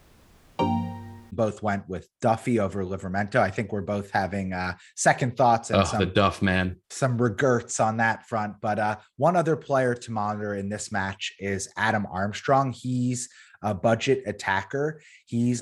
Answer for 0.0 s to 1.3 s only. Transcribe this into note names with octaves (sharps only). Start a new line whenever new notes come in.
G2 F3 A#3 G5 A#5